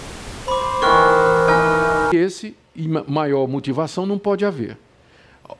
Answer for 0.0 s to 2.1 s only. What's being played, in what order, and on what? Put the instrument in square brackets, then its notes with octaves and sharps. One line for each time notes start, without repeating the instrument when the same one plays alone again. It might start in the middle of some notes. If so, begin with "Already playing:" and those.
[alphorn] C5 [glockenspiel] B5 D6
[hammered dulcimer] D#3 E3 [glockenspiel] C#6 F6 F#6
[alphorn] E3 [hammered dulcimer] D#4 [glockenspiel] G#5 F6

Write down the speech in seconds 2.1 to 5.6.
esse e maior motivação não pode haver.